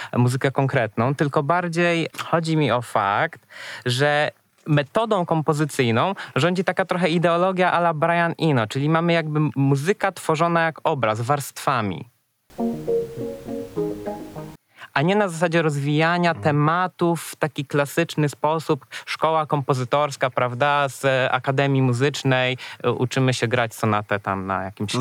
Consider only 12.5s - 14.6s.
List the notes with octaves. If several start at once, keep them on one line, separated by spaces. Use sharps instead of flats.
F#3 A#3
D#3
F#3 A#3
C#2
B2 A#3 C#4
C#2
B2 A#3 C#4
G#2
E3 G#3 D#4 G#4
G#2
E3 G#3 D#4 G#4
G#1
D#3 G#3 D#4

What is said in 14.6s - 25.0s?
a nie na zasadzie rozwijania tematów w taki klasyczny sposób. Szkoła kompozytorska, prawda, z Akademii Muzycznej, e, uczymy się grać sonatę tam na jakimś To